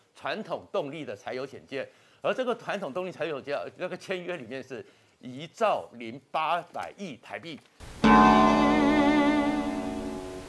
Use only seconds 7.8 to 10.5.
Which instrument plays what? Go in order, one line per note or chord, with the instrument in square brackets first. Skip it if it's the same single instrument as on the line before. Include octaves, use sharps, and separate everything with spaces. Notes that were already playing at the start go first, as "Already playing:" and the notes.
[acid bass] G#1 [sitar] F#2 [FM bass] A3 [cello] D4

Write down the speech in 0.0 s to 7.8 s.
传统动力的柴油潜舰，而这个传统动力柴油舰那个签约里面是一兆零八百亿台币。